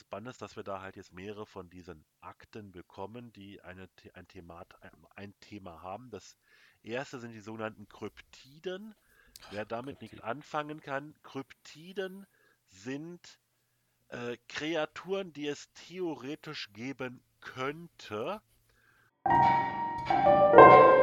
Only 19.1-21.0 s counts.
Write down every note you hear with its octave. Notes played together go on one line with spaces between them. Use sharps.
G5
A#5
G5
D5
A#4
C5